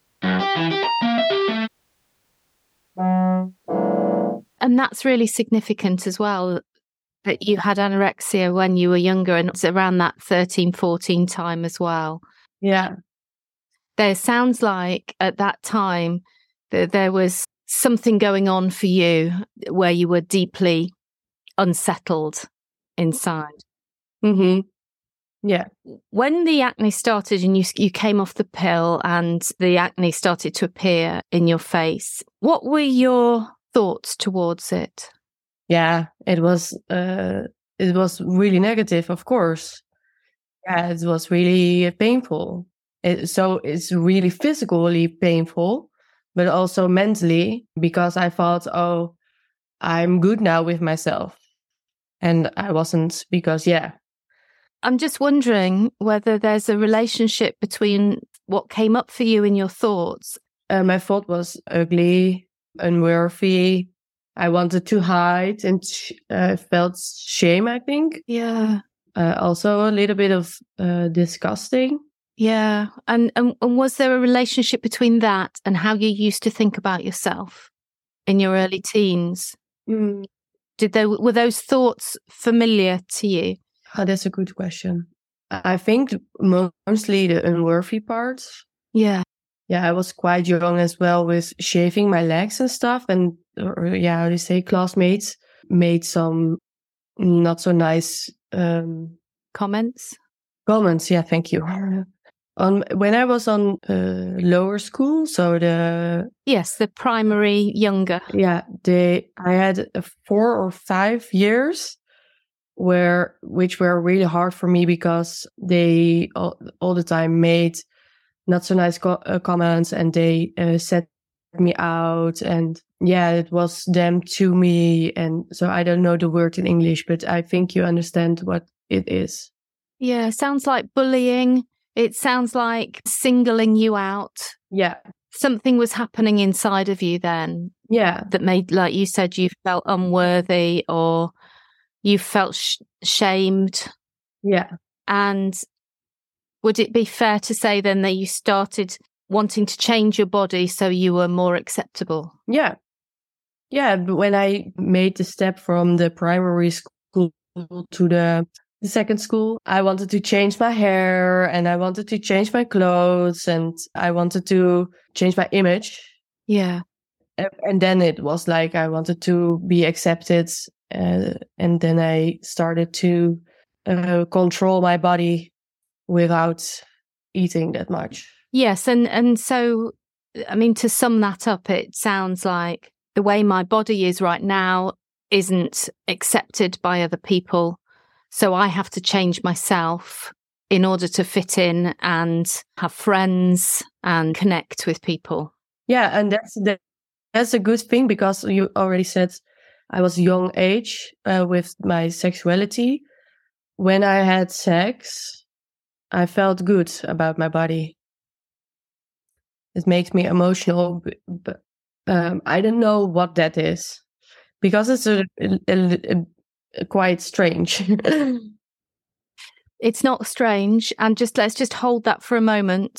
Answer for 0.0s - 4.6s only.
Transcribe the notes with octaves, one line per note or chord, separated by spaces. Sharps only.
F#2
G4
E3
G4
A#5
A#3
E5
G4
A3
F#3
A#2 D3 E3 F#3 G#3 A#3